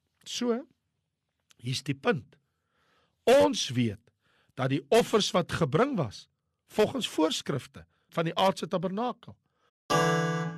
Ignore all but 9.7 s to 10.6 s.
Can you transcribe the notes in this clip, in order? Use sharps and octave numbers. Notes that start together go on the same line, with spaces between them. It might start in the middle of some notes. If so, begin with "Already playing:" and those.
D3 E3